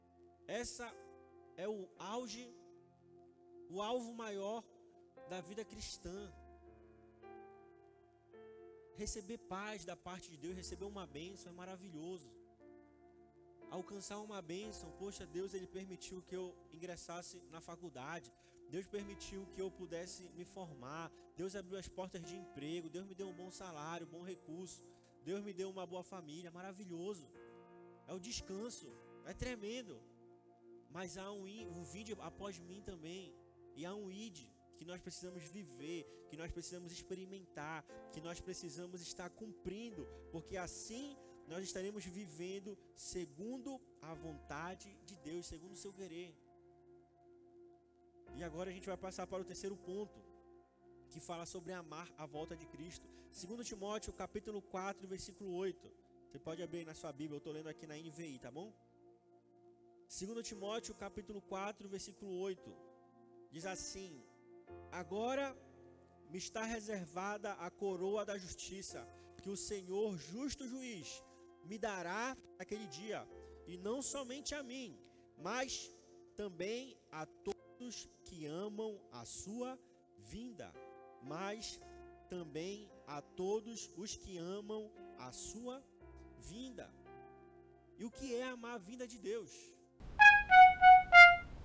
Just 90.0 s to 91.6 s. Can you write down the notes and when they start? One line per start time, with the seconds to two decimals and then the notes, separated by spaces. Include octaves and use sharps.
90.20 G#5
90.51 F#5
90.82 F#5
91.13 F5